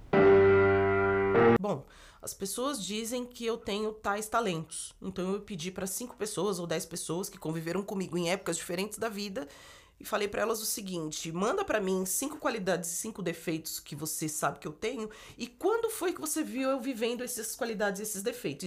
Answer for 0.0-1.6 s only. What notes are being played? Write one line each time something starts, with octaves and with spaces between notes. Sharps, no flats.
G2 G3
A#2 A#3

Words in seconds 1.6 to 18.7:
Bom, as pessoas dizem que eu tenho tais talentos. Então eu pedi para cinco pessoas ou dez pessoas que conviveram comigo em épocas diferentes da vida e falei para elas o seguinte: manda para mim cinco qualidades e cinco defeitos que você sabe que eu tenho e quando foi que você viu eu vivendo essas qualidades e esses defeitos.